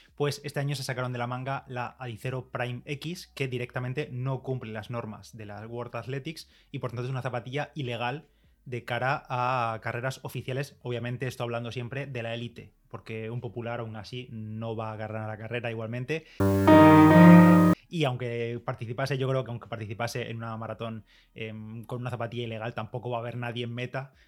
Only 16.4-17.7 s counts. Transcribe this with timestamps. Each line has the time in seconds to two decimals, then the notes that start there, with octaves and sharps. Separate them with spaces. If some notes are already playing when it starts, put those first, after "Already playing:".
Already playing: G2
16.67 D#3 D#4
17.10 F3 D#4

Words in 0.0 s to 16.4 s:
pues este año se sacaron de la manga la Adicero Prime X, que directamente no cumple las normas de la World Athletics y por tanto es una zapatilla ilegal de cara a carreras oficiales, obviamente estoy hablando siempre de la élite, porque un popular aún así no va a agarrar a la carrera igualmente.